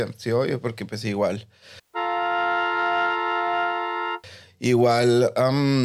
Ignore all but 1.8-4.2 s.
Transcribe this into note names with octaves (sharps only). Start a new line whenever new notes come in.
F4 A4 F5 A#5 F6